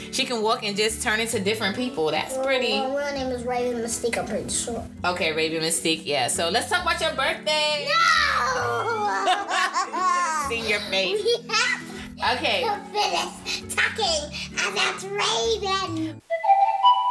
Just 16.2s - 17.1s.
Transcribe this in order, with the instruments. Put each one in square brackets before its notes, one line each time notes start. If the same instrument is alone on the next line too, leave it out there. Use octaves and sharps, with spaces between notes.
[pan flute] E5
A5
G5
G5
A5
B5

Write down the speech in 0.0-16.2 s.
She can walk and just turn into different people. That's pretty. Well, real name is Raven Mystique, I'm pretty sure. Okay, Raven Mystique. Yeah. So let's talk about your birthday. No! See your face. Okay. to finish talking about Raven.